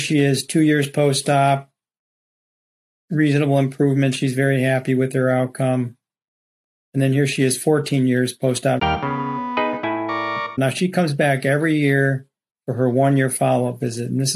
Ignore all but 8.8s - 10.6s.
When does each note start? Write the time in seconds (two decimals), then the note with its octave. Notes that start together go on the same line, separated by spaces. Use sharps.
8.81 D#2 G3 A#4 F5 G5 F6
9.03 C#3 B3
9.57 D#4 G#4 B4
9.83 A2 E4 G#5
10.09 A#4 D5 C#6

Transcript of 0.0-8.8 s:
she is, two years post op, reasonable improvement. She's very happy with her outcome. And then here she is 14 years post op.